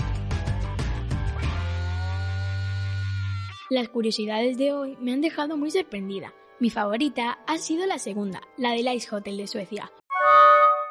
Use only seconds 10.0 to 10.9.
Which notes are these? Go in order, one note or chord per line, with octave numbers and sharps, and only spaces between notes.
D5 F#5 C#6 D#6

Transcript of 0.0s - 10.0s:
Las curiosidades de hoy me han dejado muy sorprendida. Mi favorita ha sido la segunda, la del Ice Hotel de Suecia.